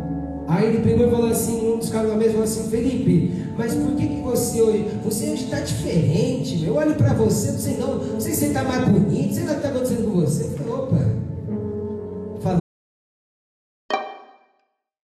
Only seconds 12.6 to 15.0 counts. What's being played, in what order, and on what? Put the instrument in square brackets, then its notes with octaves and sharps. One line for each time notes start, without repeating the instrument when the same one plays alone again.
[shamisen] D#5 G5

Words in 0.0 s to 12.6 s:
Aí ele pegou e falou assim, um dos caras na mesa falou assim, Felipe, mas por que, que você hoje, você hoje está diferente, meu? Eu olho para você, não sei não, não sei se você está mais bonito, sei lá o que está acontecendo com você. Eu falei, opa, fala,